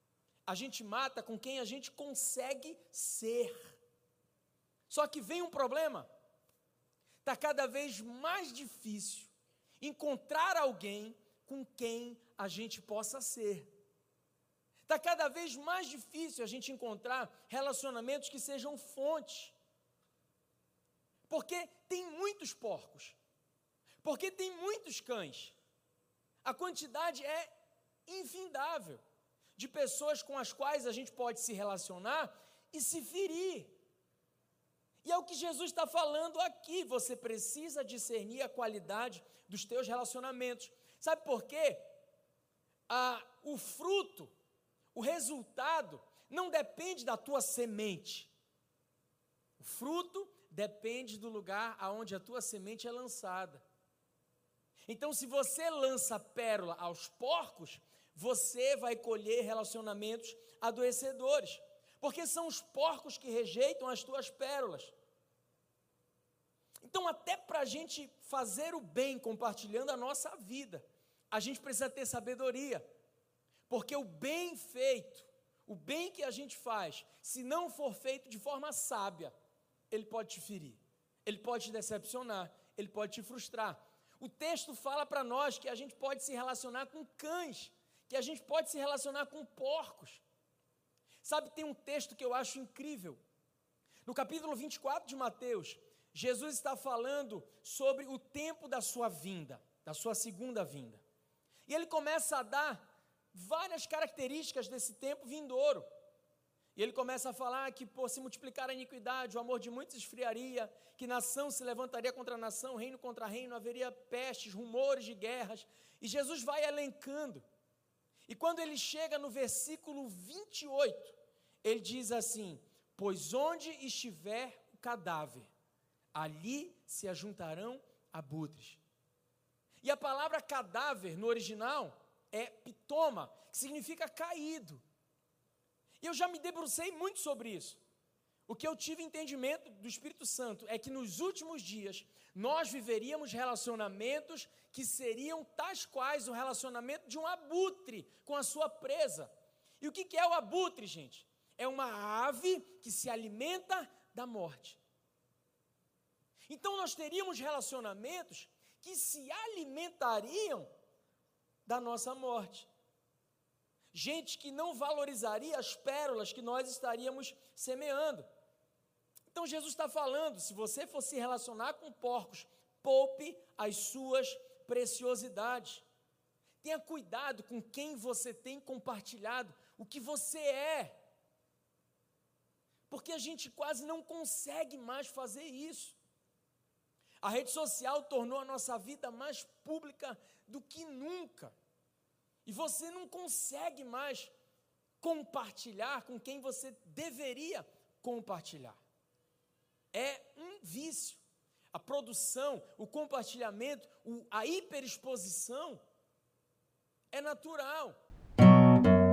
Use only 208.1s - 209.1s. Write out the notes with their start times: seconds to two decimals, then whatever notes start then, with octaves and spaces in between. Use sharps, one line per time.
208.39 B2 F#3
208.84 F#2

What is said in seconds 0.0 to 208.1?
A gente mata com quem a gente consegue ser. Só que vem um problema. Está cada vez mais difícil encontrar alguém com quem a gente possa ser. Está cada vez mais difícil a gente encontrar relacionamentos que sejam fonte. Porque tem muitos porcos. Porque tem muitos cães. A quantidade é infindável de pessoas com as quais a gente pode se relacionar e se ferir. E é o que Jesus está falando aqui. Você precisa discernir a qualidade dos teus relacionamentos. Sabe por quê? Ah, o fruto, o resultado, não depende da tua semente. O fruto depende do lugar aonde a tua semente é lançada. Então, se você lança pérola aos porcos, você vai colher relacionamentos adoecedores, porque são os porcos que rejeitam as tuas pérolas. Então, até para a gente fazer o bem compartilhando a nossa vida, a gente precisa ter sabedoria, porque o bem feito, o bem que a gente faz, se não for feito de forma sábia, ele pode te ferir, ele pode te decepcionar, ele pode te frustrar. O texto fala para nós que a gente pode se relacionar com cães, que a gente pode se relacionar com porcos. Sabe, tem um texto que eu acho incrível. No capítulo 24 de Mateus, Jesus está falando sobre o tempo da sua vinda, da sua segunda vinda. E ele começa a dar várias características desse tempo vindouro. E ele começa a falar que por se multiplicar a iniquidade, o amor de muitos esfriaria, que nação se levantaria contra nação, reino contra reino, haveria pestes, rumores de guerras. E Jesus vai elencando. E quando ele chega no versículo 28, ele diz assim: Pois onde estiver o cadáver, ali se ajuntarão abutres. E a palavra cadáver no original é pitoma, que significa caído. E eu já me debrucei muito sobre isso. O que eu tive entendimento do Espírito Santo é que nos últimos dias nós viveríamos relacionamentos que seriam tais quais o relacionamento de um abutre com a sua presa. E o que é o abutre, gente? É uma ave que se alimenta da morte. Então nós teríamos relacionamentos que se alimentariam da nossa morte. Gente que não valorizaria as pérolas que nós estaríamos semeando. Então Jesus está falando: se você for se relacionar com porcos, poupe as suas preciosidades. Tenha cuidado com quem você tem compartilhado o que você é. Porque a gente quase não consegue mais fazer isso. A rede social tornou a nossa vida mais pública do que nunca. E você não consegue mais compartilhar com quem você deveria compartilhar. É um vício. A produção, o compartilhamento, a hiperexposição é natural.